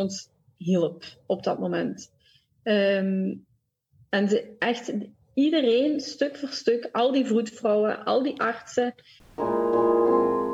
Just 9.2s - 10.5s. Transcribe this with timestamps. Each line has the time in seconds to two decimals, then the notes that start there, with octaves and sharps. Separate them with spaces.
9.38 A#2 G#3 E4 A#4
9.73 A#2 G#3 E4 A#4
10.06 F3 G#3 C4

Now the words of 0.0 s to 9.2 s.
ons hielp op dat moment. Um, en ze, echt iedereen, stuk voor stuk, al die vroedvrouwen, al die artsen,